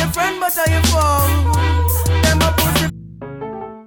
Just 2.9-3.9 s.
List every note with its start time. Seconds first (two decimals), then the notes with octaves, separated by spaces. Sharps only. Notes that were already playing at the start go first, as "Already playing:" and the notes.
Already playing: B1 A2 E3
3.21 C#3 C#4
3.41 A3 A4
3.53 G4
3.61 A3 A4